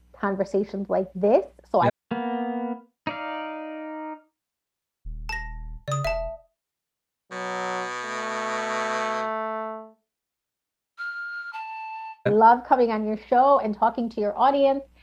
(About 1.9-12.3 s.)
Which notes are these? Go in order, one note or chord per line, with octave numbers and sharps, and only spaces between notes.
A#3 B3
D#4 D5 F5
D#1
A5 A#6
C#3 D5 D#6
E1 E5 A5
B2 F#3
A3
F6
A5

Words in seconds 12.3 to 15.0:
I love coming on your show and talking to your audience